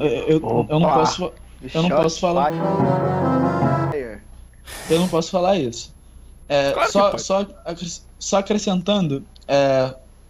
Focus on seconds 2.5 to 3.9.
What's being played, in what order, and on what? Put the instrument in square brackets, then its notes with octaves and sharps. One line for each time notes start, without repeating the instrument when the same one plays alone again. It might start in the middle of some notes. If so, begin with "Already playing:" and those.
Already playing: [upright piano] E3
[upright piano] F#2 [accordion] G3
[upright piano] C#3 [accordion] F#3
[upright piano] F#1 [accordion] F#3
[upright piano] E3 [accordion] C4
[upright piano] F#2 [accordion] F4
[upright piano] C#3 [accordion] E4